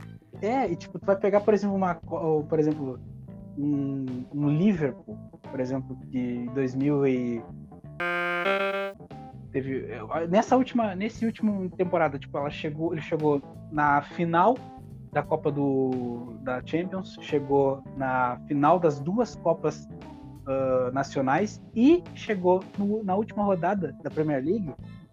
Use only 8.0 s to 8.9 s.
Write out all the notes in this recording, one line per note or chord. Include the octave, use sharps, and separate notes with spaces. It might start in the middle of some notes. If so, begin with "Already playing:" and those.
Already playing: F3
G3
G3
G3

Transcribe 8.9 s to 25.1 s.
teve nessa última nesse último temporada, tipo, ela chegou, ele chegou na final da Copa do da Champions, chegou na final das duas Copas uh, nacionais e chegou no, na última rodada da Premier League